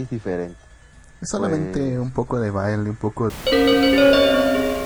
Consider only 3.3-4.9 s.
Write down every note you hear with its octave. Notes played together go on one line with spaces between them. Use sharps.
C5
C#4 A#4
C5
C#4
C5
G4 C#5
C4 D#5
C4
G#4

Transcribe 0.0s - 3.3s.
es diferente. Es solamente Pues- un poco de baile, un poco